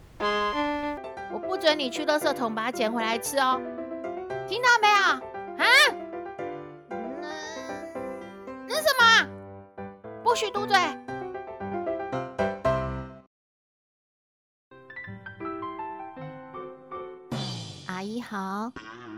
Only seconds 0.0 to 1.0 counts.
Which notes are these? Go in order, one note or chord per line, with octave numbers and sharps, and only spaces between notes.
G#3 C6
D4